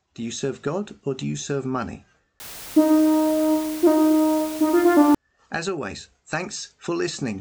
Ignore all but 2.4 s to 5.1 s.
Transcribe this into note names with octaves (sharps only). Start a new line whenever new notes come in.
D#4
F4
D#4
D#4
F4
F4
D4